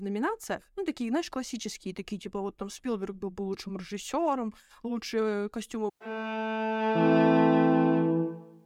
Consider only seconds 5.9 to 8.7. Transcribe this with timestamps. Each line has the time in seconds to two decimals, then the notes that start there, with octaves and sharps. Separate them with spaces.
6.04 A3
6.95 E3 C4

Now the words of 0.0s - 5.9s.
номинациях. Ну, такие, знаешь, классические, такие, типа, вот там Спилберг был бы лучшим режиссером, лучшие костюмы